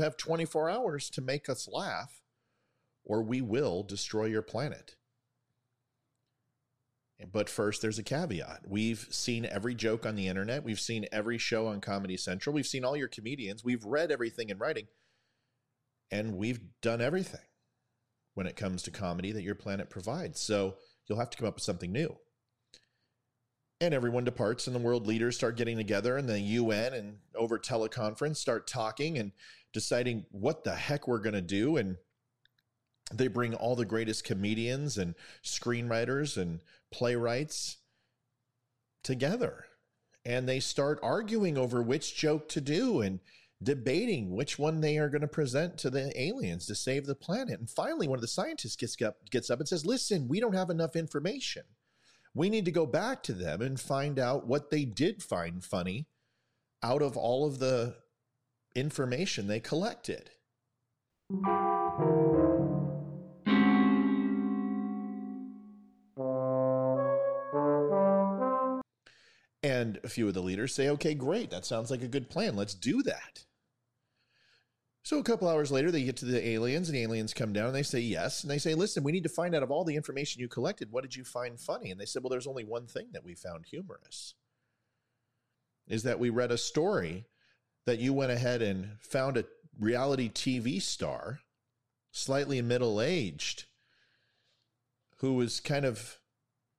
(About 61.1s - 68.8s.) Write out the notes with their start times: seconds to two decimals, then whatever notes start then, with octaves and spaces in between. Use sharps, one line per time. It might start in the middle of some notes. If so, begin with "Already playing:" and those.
61.30 F#3 G3
61.44 F4 G#4 G5 B5 D6
61.98 D3 E3 E4 F#4 A#4
62.32 D#2 D#4 E4 C5 D#5
62.58 D3 F#3
63.46 G#3 C4 C#4 F#4 G4
66.18 C3
66.96 C#5
67.53 D3
67.90 G3
68.39 C4